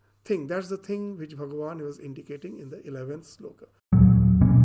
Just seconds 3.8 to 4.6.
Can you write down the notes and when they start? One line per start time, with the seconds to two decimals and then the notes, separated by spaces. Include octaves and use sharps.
3.93 D#2 A#2 F#3
4.41 G1 B2 A#3 C#4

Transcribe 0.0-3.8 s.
thing. That's the thing which Bhagavan was indicating in the 11th sloka.